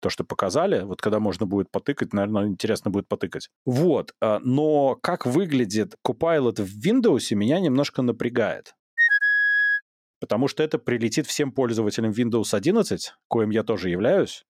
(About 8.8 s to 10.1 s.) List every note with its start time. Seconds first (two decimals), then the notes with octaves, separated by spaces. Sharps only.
8.98 A#6
9.10 G#6
9.21 G#6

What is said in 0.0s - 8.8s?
То, что показали, вот когда можно будет потыкать, наверное, интересно будет потыкать. Вот. А, но как выглядит Copilot в Windows, меня немножко напрягает.